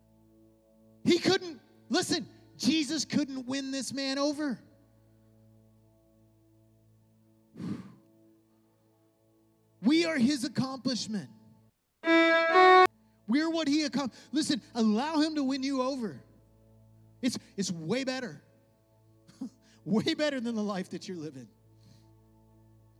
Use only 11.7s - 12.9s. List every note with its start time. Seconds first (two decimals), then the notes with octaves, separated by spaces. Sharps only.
12.05 E4
12.52 F#4